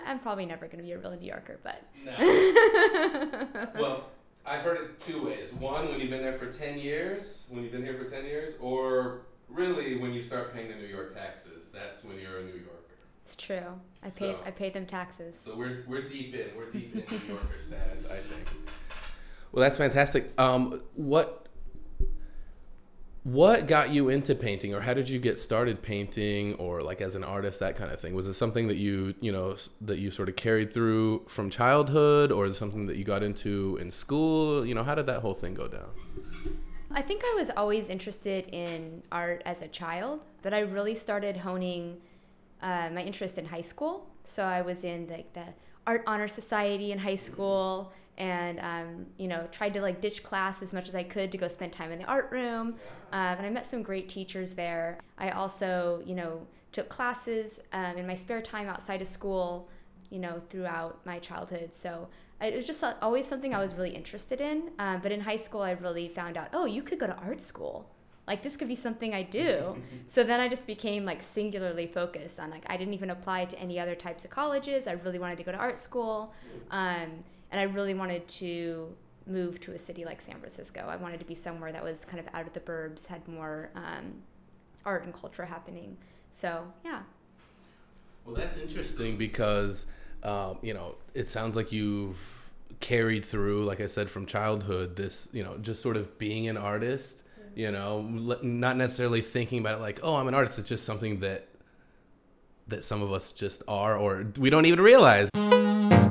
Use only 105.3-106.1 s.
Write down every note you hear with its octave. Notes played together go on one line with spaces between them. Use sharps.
G#3
B4
G2 A#2 F3